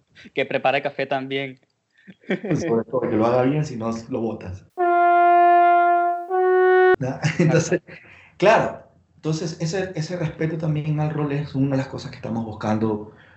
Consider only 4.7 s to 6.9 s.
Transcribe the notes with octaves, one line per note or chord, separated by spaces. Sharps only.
F4
F#4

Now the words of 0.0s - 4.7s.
Que prepare café también. Sobre todo que lo haga bien, si no lo botas.